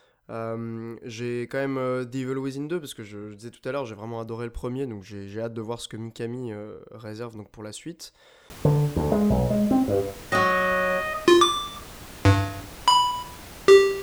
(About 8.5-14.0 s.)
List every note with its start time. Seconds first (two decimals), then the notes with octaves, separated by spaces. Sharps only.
8.65 D3
8.96 D2
9.12 G#3
9.30 B1
9.50 G#3
9.71 C4
9.88 G2
10.32 F#3 F#4 D#5
11.28 F4
11.41 D6
12.25 G2
12.88 B5
13.68 G4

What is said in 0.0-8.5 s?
Euh, j'ai quand même euh, The Evil Within 2 parce que je, disais tout à l'heure j'ai vraiment adoré le premier donc j'ai hâte de voir ce que Mikami réserve donc pour la suite.